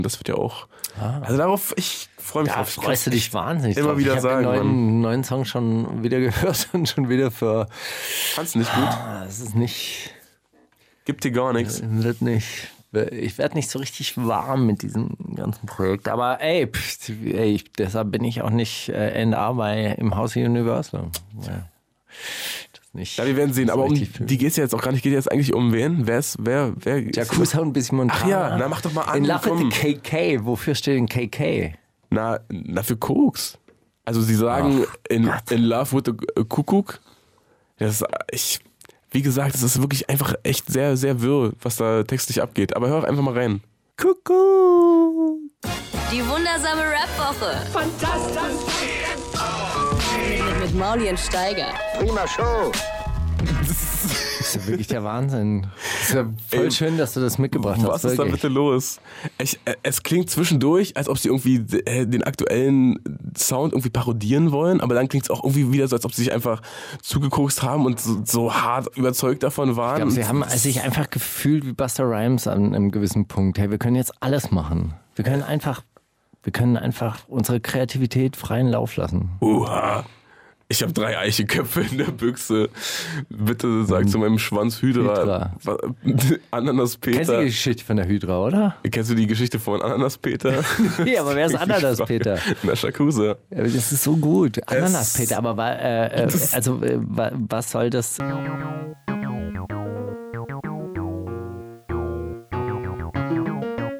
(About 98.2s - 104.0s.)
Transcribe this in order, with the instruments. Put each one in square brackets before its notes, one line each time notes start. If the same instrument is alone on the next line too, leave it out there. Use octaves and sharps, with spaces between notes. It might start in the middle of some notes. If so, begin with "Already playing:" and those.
Already playing: [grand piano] C#3
[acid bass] D#3
D#3
D#3
[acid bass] C#3 [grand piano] G#3
[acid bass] C#3
B2
E2
F#2
[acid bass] G#2 [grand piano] D#4
[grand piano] A#3
B3
A#3
[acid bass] A#2
C#3
[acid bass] D#3 [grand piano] G#3
[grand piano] F#3
[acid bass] F#2 [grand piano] E3
[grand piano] A#2
[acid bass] E2 [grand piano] A#2
[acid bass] F#2 [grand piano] B2
[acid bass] G#2
F#2
E2
[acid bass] F#2 [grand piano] C#3
[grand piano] E3
[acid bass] B2
[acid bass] D#3 [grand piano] G#3
[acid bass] C#3
[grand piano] A#3
[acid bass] A#2 [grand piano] C#4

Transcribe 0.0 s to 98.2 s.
Das wird ja auch. Also darauf, ich freue mich Ah. Ja, drauf. Ich freust du dich wahnsinnig. Immer drauf. wieder ich sagen, den Mann. neuen, neuen Song schon wieder gehört und schon wieder für. Fand's nicht gut. Das ist nicht. Gibt dir gar nichts. Wird nicht. Ich werde nicht so richtig warm mit diesem ganzen Projekt. Aber ey, pff, ey ich, deshalb bin ich auch nicht äh, NA bei im Haus Universal. Ja. Das nicht. Ja, wir werden sehen. so Aber um die geht's ja jetzt auch gar nicht. Geht jetzt eigentlich um wen? Wer ist, wer, wer? Yakuza und ein bisschen Montana. Ach ja, na, mach doch mal an, In Love komm. with the KK. Wofür steht denn KK? Na, na, für Koks. Also sie sagen in, in Love with the Kuckuck. Das ist, ich, wie gesagt, es ist wirklich einfach echt sehr, sehr wirr, was da textlich abgeht. Aber hör einfach mal rein. Kuckuck. Die wundersame Rap-Woche. Fantastisch. Mit, mit Mauli und Steiger. Prima Show. Das ist ja wirklich der Wahnsinn. Ist ja voll Ey, schön, dass du das mitgebracht hast. Was ist da wirklich. bitte los? Ich, äh, es klingt zwischendurch, als ob sie irgendwie äh, den aktuellen Sound irgendwie parodieren wollen, aber dann klingt es auch irgendwie wieder so, als ob sie sich einfach zugekokst haben und so, so hart überzeugt davon waren. Ich glaube, sie haben sich einfach gefühlt wie Buster Rhymes an einem gewissen Punkt. Hey, wir können jetzt alles machen. Wir können einfach, wir können einfach unsere Kreativität freien Lauf lassen. Uha. Ich habe drei Eichelköpfe in der Büchse. Bitte sag zu meinem Schwanz Hydra. Hydra. Ananas Kennst du die Peter. Geschichte von der Hydra, oder? Kennst du die Geschichte von Ananas Peter? Ja, aber wer ist Ananas Peter? Na, Shakusa. Ja, Das ist so gut. Ananas Peter, aber wa- äh, äh, also äh, wa- was soll das?